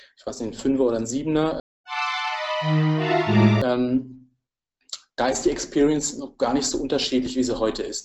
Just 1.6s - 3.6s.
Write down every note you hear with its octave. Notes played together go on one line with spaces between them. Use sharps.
F#5 A5 C6 D6 E6
D#5 B5
D#3
F4 F#4 E5 F5 A5 A#5
A2 G#3 A#5 D6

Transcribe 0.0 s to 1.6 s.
ich weiß nicht, ein Fünfer oder ein Siebener.